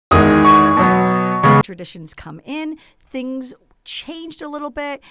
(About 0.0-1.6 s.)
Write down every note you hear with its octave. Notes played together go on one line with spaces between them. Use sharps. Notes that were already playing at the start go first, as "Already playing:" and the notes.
E2 D#3 G#3 D#6
C#6
B2 F#3 B3
C#3 G#3 B3 C#6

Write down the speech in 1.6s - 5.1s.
traditions come in, things changed a little bit.